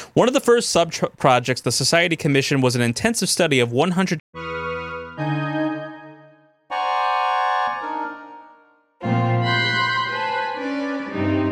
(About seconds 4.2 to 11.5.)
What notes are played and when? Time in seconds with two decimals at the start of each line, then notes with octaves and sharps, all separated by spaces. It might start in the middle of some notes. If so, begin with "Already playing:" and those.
4.33 E2 B4 C#6 D#6 F6
5.17 D3 D#4 D#5 G#5 G6
6.71 C5 D5 F#5 G#5 A#5 C#6
7.82 D4 D#4 A#4
9.01 A#2 F3 A3 C4 F4
9.43 B5 C6 F#6 G6
10.09 B4 C5 G#5 A5
10.55 C#4 D4 B4 D5
11.09 G2 C3 C4 D#4